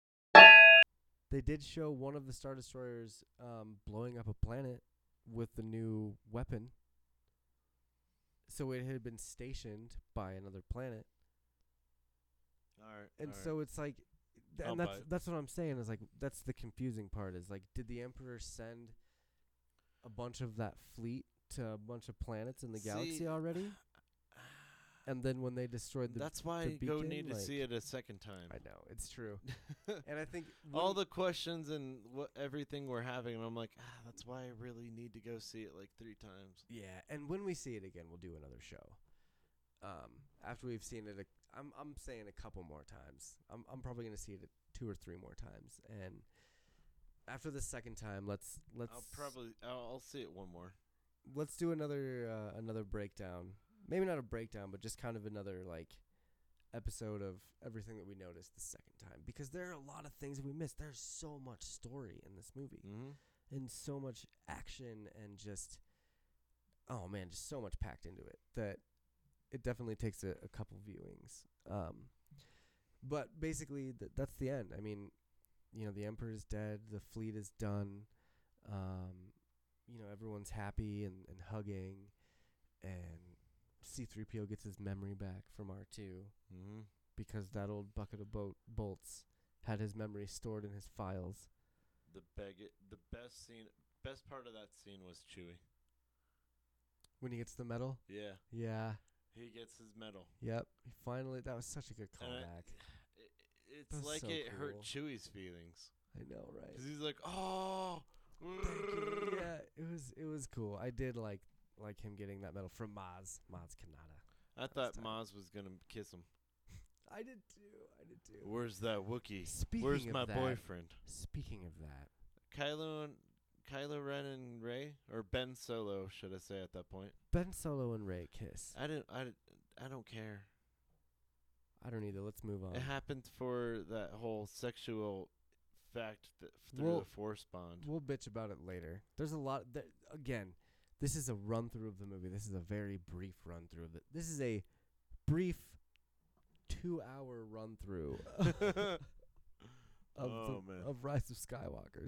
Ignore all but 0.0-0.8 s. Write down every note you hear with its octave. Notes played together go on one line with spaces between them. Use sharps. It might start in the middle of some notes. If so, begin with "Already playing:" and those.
E5 A5 G#6 D#7 F7